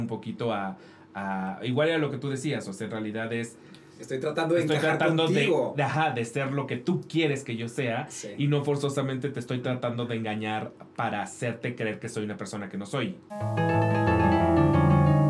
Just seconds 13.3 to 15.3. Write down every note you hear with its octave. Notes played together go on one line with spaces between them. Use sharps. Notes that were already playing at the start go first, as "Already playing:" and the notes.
Already playing: G#3
A2
E3 G#4
A2 A4
A4
G#3 G#4
F2 A4
G3 G#4
E4
F2
D3 D4
F2 C#4
G3 C#4
D#4